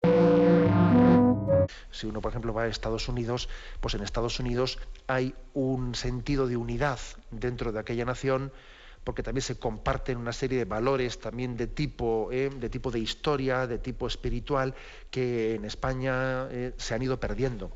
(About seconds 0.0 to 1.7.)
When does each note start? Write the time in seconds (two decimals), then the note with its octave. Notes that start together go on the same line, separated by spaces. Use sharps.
0.04 A#1 F3 G3 D4 B4
0.60 C2 G#2
0.90 B3
1.48 F#2 D#3 C#5